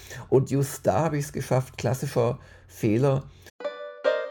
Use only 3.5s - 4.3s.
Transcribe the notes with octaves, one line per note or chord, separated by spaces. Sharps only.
B4 D5
A#4 C5 D5 D#5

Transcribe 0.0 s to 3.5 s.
Und just da habe ich es geschafft, klassischer Fehler,